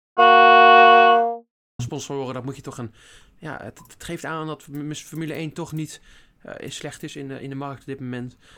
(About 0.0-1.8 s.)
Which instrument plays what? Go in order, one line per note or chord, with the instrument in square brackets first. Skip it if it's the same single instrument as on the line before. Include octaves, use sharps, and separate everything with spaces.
[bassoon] A#3 [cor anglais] F#4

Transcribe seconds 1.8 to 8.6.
sponsoren, dat moet je toch een... Ja, het, het geeft aan dat Formule 1 toch niet eh, slecht is in de, in de markt op dit moment.